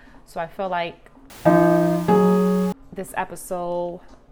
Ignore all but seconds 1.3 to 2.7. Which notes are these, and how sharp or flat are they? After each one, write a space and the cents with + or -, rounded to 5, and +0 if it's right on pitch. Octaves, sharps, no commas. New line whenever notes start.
F3 -40 D#4 +0
F#3 +0 G#4 +0